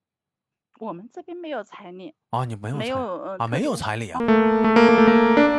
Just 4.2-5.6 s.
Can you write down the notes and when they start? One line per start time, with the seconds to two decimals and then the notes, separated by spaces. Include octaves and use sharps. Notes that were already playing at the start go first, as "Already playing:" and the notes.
Already playing: A#3
4.28 A3
4.64 A3
4.76 A#3
4.89 A#3
4.98 A3
5.07 A#3
5.37 D4